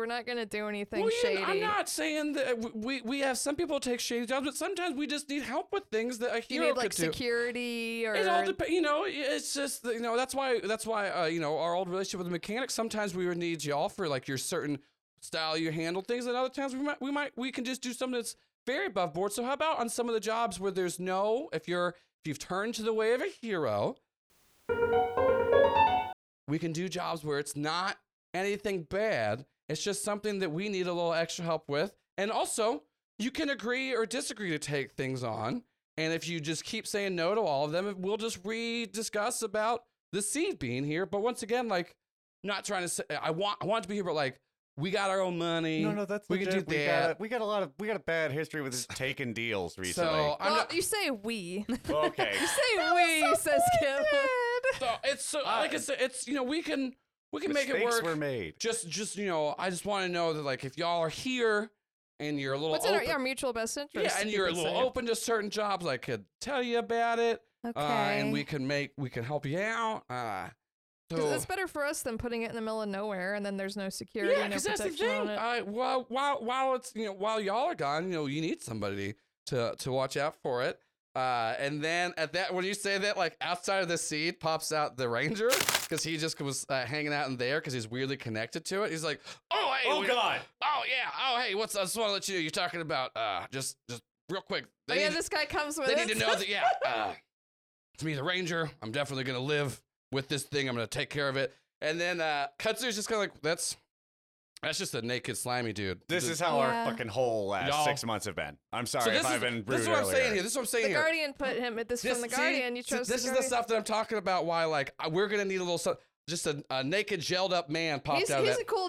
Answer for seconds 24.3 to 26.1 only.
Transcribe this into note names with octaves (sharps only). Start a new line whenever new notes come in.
A#4
A#4
F#5
C5
A#4
A#4
C#5
A#5
A5
F#5